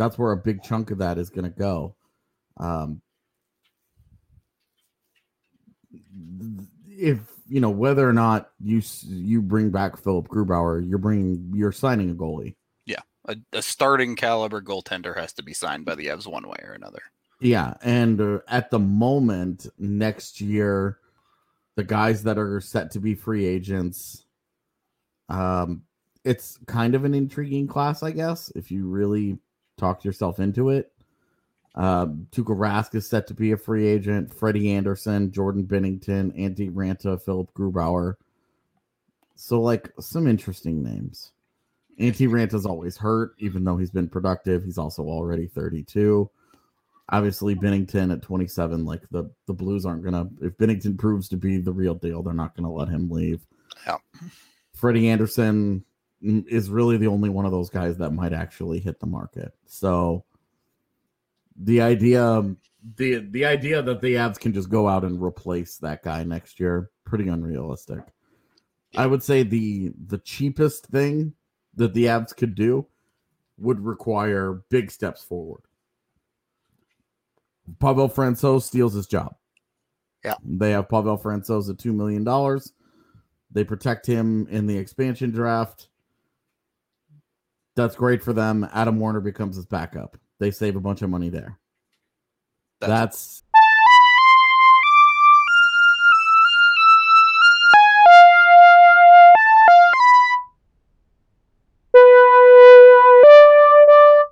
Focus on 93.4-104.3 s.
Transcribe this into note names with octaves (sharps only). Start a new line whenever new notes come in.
A5
B5
C6
D6
F6
E6
F6
E6
F6
G#5
F5
A5
F5
C6
B5
B4
D5
D5